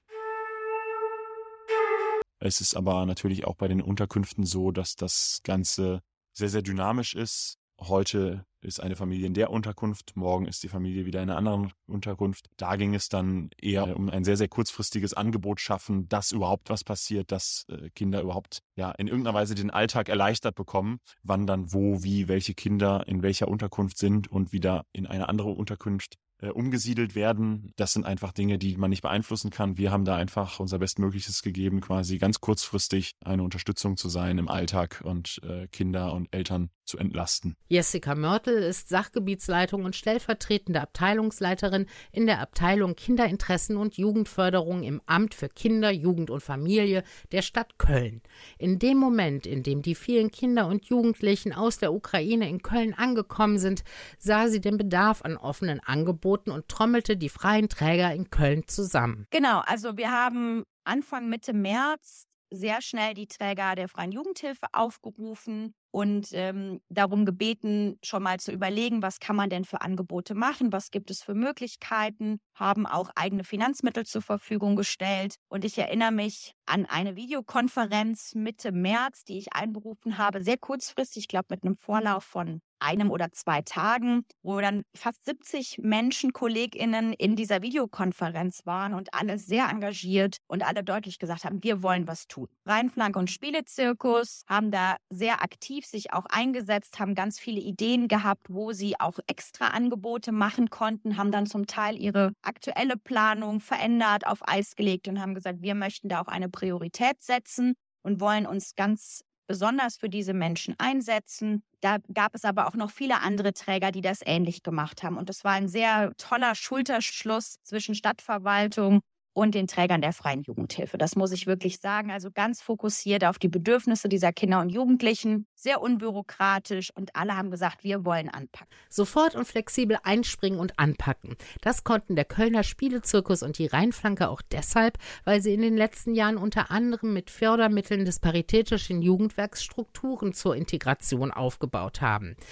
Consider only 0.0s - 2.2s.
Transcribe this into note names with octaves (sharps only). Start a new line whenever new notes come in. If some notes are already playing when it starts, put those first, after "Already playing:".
A4
A4
G#4
G4
A4